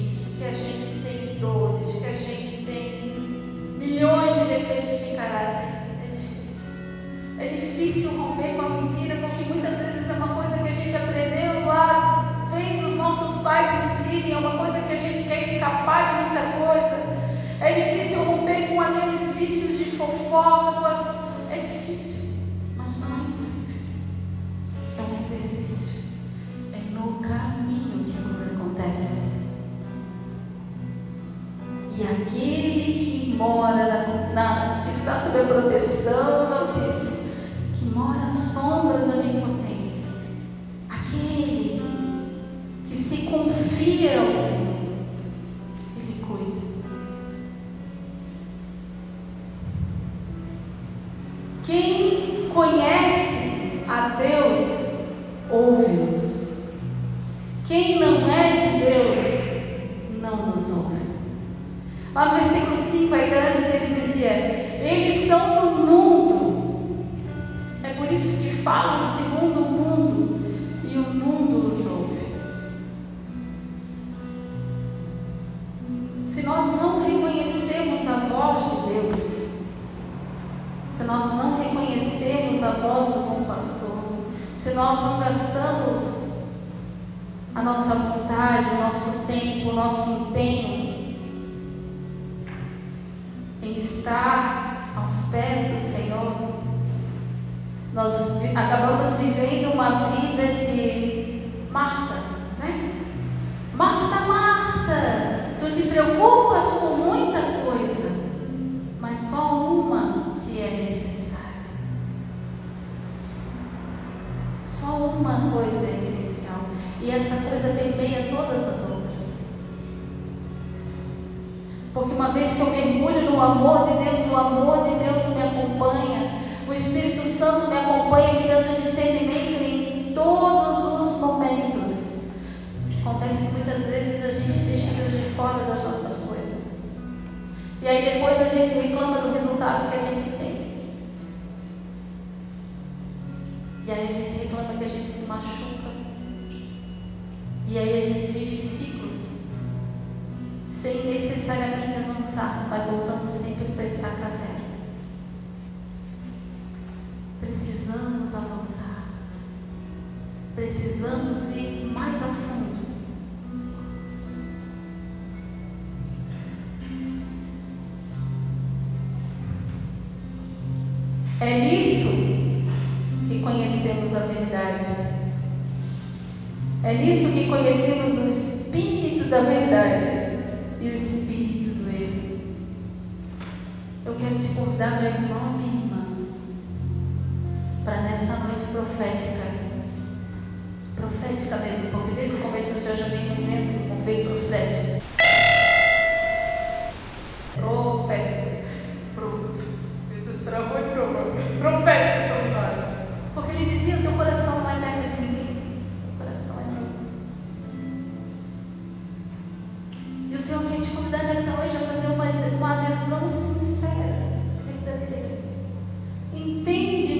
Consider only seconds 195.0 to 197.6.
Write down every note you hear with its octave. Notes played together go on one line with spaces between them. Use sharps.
E5 F5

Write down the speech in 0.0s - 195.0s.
vício, que a gente milhões de caráter. É difícil. É difícil romper com a mentira, porque muitas vezes é uma coisa que a gente aprendeu lá, vem dos nossos pais mentirem, é uma coisa que a gente quer escapar de muita coisa. É difícil romper com aqueles vícios de fofoca, com as... é difícil, mas não é impossível. É um exercício. É no caminho que a cura acontece. E aquele que mora está sob a proteção do Altíssimo, que mora à sombra do Se nós não reconhecemos a voz de Deus, se nós não reconhecemos a nós não gastamos a nossa vontade, o nosso tempo, o nosso empenho em estar aos pés do Senhor, nós acabamos vivendo uma vida de Marta, né? Marta, Marta, tu te preocupas com muita coisa, mas só é necessária. Só uma coisa é essencial. E essa coisa permeia todas as outras. Porque uma vez que eu mergulho no amor de Deus, o amor de Deus me acompanha. O Espírito Santo me acompanha, me dando discernimento em todos os momentos. Acontece que muitas vezes a gente deixa Deus de fora das nossas coisas. E aí depois a gente reclama do resultado que a gente tem. E aí a gente reclama que a gente se machuca. E aí a gente vive ciclos sem necessariamente avançar, mas voltando sempre para estaca zero. Precisamos avançar. Precisamos ir mais a fundo. É nisso conhecemos a verdade. É nisso que conhecemos o Espírito da verdade e o Espírito do erro. Eu quero te convidar, meu irmão, minha irmã, para nessa noite profética, profética mesmo, porque desde o começo o Senhor já vem vendo como veio profético,